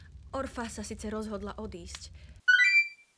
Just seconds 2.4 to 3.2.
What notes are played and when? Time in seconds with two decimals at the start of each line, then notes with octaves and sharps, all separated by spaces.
2.48 F#6
2.53 G6
2.59 B6
2.64 D7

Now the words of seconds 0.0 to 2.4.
Orfa sa síce rozhodla odísť,